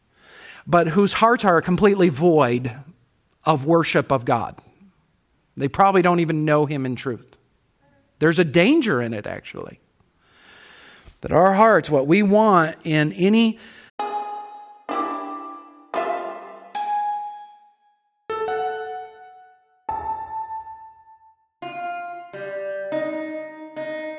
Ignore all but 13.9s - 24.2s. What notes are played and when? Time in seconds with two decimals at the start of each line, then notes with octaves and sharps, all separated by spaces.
13.99 G#4
14.89 D4 E4 G4
15.94 G3 F4 E5
16.75 G#5
18.30 A4
18.48 F#5
19.89 A5
21.62 F4
22.33 G3
22.92 D#4
23.76 D#4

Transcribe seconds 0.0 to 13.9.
but whose hearts are completely void of worship of God. They probably don't even know Him in truth. There's a danger in it, actually. That our hearts, what we want in any